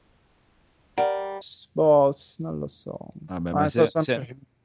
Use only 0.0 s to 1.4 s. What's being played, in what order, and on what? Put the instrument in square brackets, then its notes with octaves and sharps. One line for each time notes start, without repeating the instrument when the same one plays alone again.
[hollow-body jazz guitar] G3 A#4 [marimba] D5 [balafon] F#5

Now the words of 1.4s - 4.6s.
Boss, non lo so. Vabbè, Ma ma so- se, son- se-